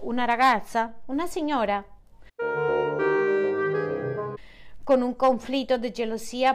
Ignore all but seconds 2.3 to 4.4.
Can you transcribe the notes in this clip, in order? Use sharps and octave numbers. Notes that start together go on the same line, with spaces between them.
D2 A#4
D3
D2
D2
D#3 G4
G#3
G3
G#2
D#3 G4
G2 G#4
C2
C3
G#3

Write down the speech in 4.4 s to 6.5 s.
con un conflitto di gelosia